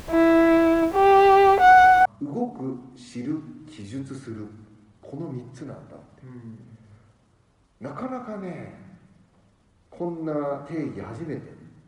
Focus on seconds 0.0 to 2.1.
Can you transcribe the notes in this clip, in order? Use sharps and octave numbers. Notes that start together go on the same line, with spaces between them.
E4
G4
F#5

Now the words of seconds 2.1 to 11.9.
動く知る記述する この3つなんだって。うん。なかなかねこんな定義初めて。